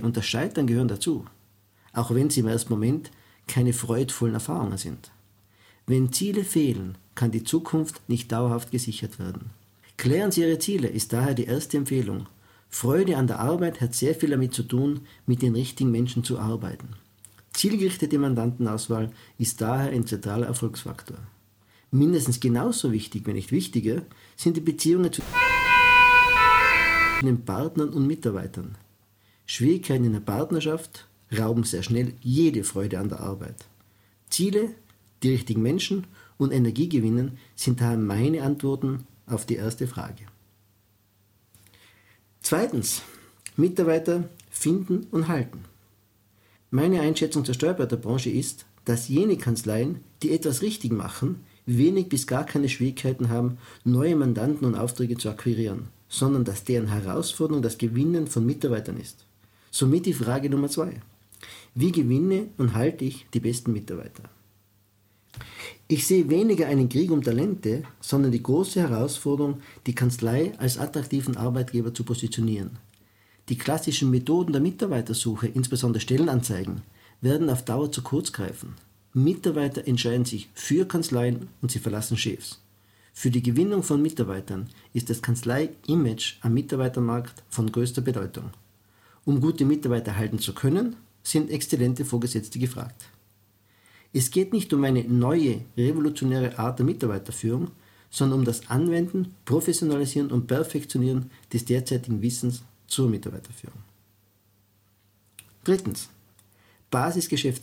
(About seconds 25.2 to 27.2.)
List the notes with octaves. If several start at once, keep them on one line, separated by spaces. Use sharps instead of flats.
B4
C5
B4
B4
A4
A4
C5
E4
E4